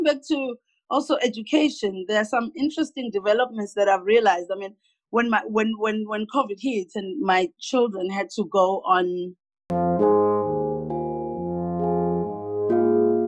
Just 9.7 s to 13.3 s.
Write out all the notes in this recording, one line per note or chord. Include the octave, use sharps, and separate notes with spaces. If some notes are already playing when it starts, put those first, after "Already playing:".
Already playing: F2 F3
G#2 G#3 D#4 G#4 C5 G#5
D#2 D#3
F4 C5 F5 G#5
F2 F3
G#4 F5 G#5
G#2 G#3
A#3 F4 G#4 F5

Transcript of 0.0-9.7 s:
back to also education, there are some interesting developments that I've realized. I mean, when my when when when COVID hit and my children had to go on